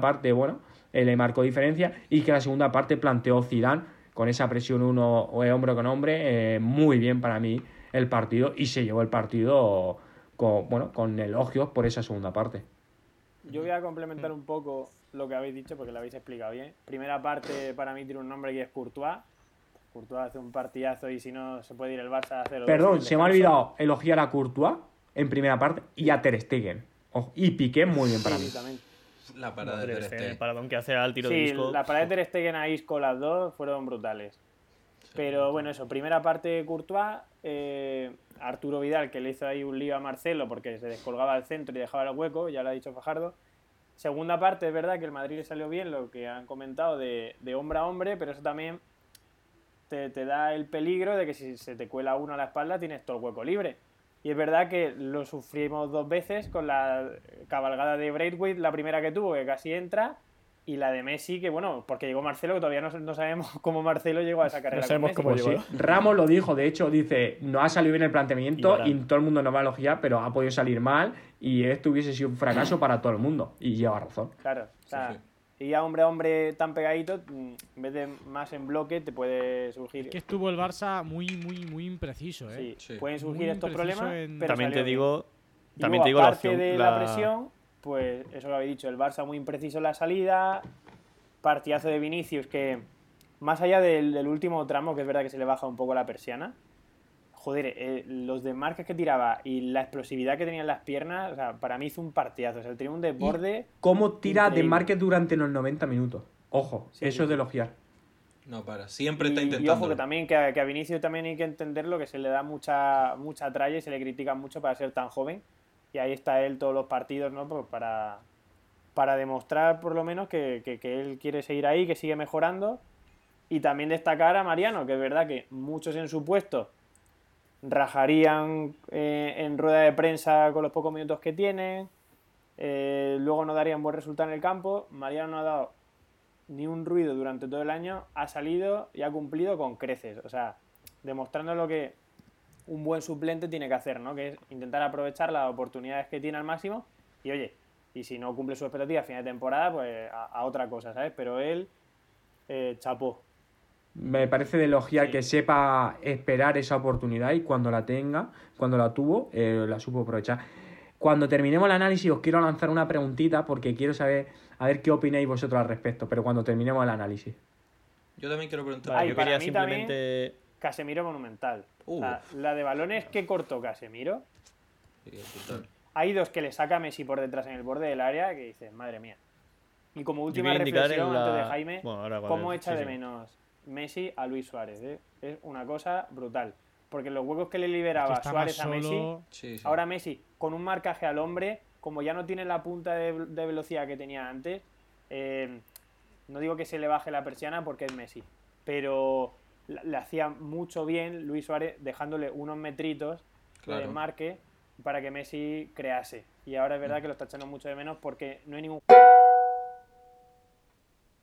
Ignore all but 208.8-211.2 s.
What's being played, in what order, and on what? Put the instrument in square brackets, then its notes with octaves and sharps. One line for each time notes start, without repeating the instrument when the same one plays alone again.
[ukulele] A#4 B4 F#5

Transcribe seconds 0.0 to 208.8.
parte, bueno, eh, le marcó diferencia y que la segunda parte planteó Zidane con esa presión uno o hombre con hombre, eh, muy bien para mí el partido y se llevó el partido con, bueno, con elogios por esa segunda parte. Yo voy a complementar un poco lo que habéis dicho porque lo habéis explicado bien. Primera parte para mí tiene un nombre que es Courtois. Courtois hace un partidazo y si no se puede ir el Barça a hacer Perdón, se me ha olvidado elogiar a Courtois en primera parte y a Ter Stegen. Ojo, y Piqué muy bien para mí. Sí, también. La parada de Ter Stegen, el paradón que hace al tiro de Sí, disco. la parada de Ter Stegen a Isco, las dos, fueron brutales. Pero bueno, eso, primera parte Courtois, eh, Arturo Vidal que le hizo ahí un lío a Marcelo porque se descolgaba al centro y dejaba el hueco, ya lo ha dicho Fajardo. Segunda parte, es verdad que el Madrid le salió bien, lo que han comentado de, de hombre a hombre, pero eso también te, te da el peligro de que si se te cuela uno a la espalda tienes todo el hueco libre. Y es verdad que lo sufrimos dos veces con la cabalgada de Braithwaite, la primera que tuvo, que casi entra, y la de Messi, que bueno, porque llegó Marcelo, que todavía no, no sabemos cómo Marcelo llegó a esa carrera. con sabemos Messi. cómo Pues llegó, sí, Ramos lo dijo, de hecho, dice, no ha salido bien el planteamiento Y y, todo el mundo nos va a elogiar, pero ha podido salir mal y esto hubiese sido un fracaso para todo el mundo. Y lleva razón. Claro, o sea, Sí, y a hombre a hombre tan pegadito, mm, en vez de más en bloque, te puede surgir. Que estuvo el Barça muy, muy, muy impreciso, ¿eh? sí, Sí. pueden surgir Muy estos problemas. en- pero también te digo, Y también luego, te digo la opción. de la... la- presión, pues eso lo habéis dicho, el Barça muy impreciso en la salida, partidazo de Vinicius que, más allá del, del último tramo, que es verdad que se le baja un poco la persiana, joder, eh, los desmarques que tiraba y la explosividad que tenía en las piernas, o sea, para mí hizo un partidazo, o sea, tenía un desborde... ¿Cómo tira de Increíble. marques durante los 90 minutos? Ojo, Sí, eso sí, es de elogiar. No para. Siempre está Y- Y, intentando. ojo que también que a, que a Vinicius también hay que entenderlo, que se le da mucha mucha tralla y se le critica mucho para ser tan joven. Y ahí está él todos los partidos, ¿no? Pues para, para demostrar por lo menos que, que- él quiere seguir ahí, que sigue mejorando. Y también destacar a Mariano, que es verdad que muchos en su puesto rajarían eh, en rueda de prensa con los pocos minutos que tienen. eh, luego no darían buen resultado en el campo. Mariano no ha dado ni un ruido durante todo el año, ha salido y ha cumplido con creces. O sea, demostrando lo que un buen suplente tiene que hacer, ¿no? Que es intentar aprovechar las oportunidades que tiene al máximo y oye, y si no cumple su expectativa a final de temporada, pues a, a otra cosa, ¿sabes? Pero él, eh, chapó. Me parece de elogiar Sí. que sepa esperar esa oportunidad y cuando la tenga, cuando la tuvo, eh, la supo aprovechar. Cuando terminemos el análisis os quiero lanzar una preguntita porque quiero saber a ver qué opináis vosotros al respecto, pero cuando terminemos el análisis. Yo también quiero preguntar. Ay, yo para quería mí simplemente. Casemiro monumental. Uh. La, la de balones que cortó Casemiro. Sí. Hay dos que le saca Messi por detrás en el borde del área que dices, madre mía. Y como última reflexión la- antes de Jaime, Bueno, ahora cuando- ¿cómo echa sí, de sí. menos Messi a Luis Suárez? eh? Es una cosa brutal. Porque los huecos que le liberaba Que Suárez a Messi, solo. Sí, sí. ahora Messi con un marcaje al hombre, como ya no tiene la punta de, de velocidad que tenía antes, eh, no digo que se le baje la persiana porque es Messi, pero le hacía mucho bien Luis Suárez dejándole unos metritos de Claro. desmarque para que Messi crease. Y ahora es verdad que lo está echando mucho de menos porque no hay ningún